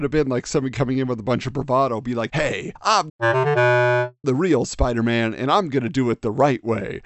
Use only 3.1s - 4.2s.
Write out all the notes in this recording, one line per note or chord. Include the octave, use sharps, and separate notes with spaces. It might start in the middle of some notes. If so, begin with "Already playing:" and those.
A#2
C3
D3
B2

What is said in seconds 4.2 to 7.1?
the real Spider Man and I'm gonna do it the right way.